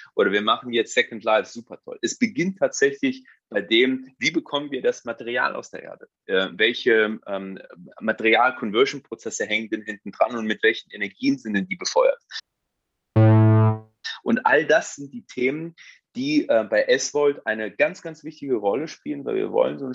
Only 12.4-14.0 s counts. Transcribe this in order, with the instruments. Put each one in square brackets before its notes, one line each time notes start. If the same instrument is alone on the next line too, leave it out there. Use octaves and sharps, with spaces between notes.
[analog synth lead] A2